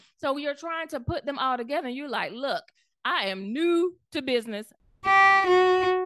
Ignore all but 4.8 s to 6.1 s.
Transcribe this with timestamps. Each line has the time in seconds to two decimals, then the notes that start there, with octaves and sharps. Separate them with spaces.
5.06 G4
5.47 F#4